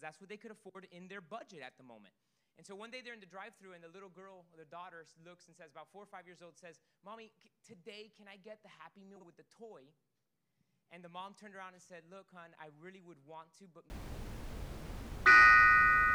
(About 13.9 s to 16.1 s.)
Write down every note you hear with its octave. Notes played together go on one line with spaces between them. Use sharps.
D#6 F#6 A#6 B6 D7 D#7